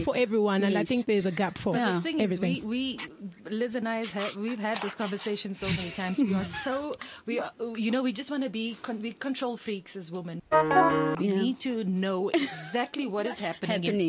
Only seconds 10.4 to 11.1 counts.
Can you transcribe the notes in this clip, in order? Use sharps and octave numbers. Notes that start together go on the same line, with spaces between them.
D#3 D#4 D#5
C#4 F#4
E4
D#3